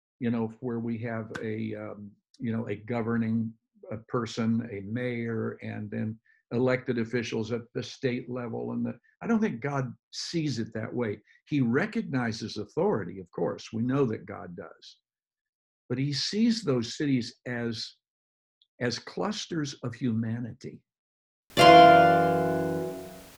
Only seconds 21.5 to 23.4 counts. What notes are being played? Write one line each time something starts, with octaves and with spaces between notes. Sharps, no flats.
F#2 E3 D5 F5 C6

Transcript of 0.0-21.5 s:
you know, where we have a, um, you know, a governing a person, a mayor, and then elected officials at the state level. And the, I don't think God sees it that way. He recognizes authority, of course. We know that God does. But he sees those cities as, as clusters of humanity.